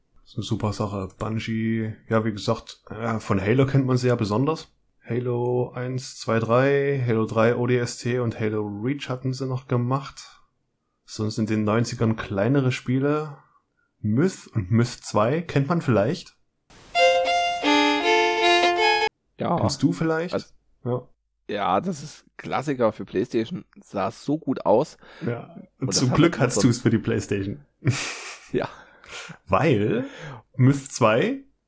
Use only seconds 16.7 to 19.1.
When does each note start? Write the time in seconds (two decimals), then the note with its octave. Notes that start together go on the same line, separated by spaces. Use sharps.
16.95 C5 F5
17.25 F5
17.63 D4 G#4
18.02 F4 A4
18.41 F4
18.76 A4 G#5